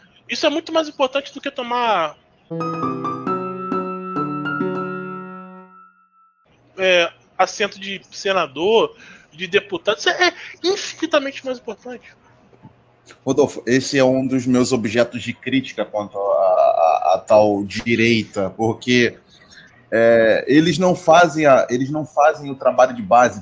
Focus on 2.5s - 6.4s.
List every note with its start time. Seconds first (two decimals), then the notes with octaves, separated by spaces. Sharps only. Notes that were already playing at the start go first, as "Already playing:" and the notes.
Already playing: E3
2.60 D#6
2.74 D#6
2.82 C3 D6
3.04 D6
3.27 F#3 E6
3.72 F#3 E6
4.16 D3 E6
4.45 F6
4.60 F#3
4.75 E6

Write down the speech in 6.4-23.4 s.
é, assento de senador, de deputado. Isso é infinitamente mais importante. Rodolfo, esse é um dos meus objetos de crítica quanto a tal direita, porque é, eles não fazem a, eles não fazem o trabalho de base.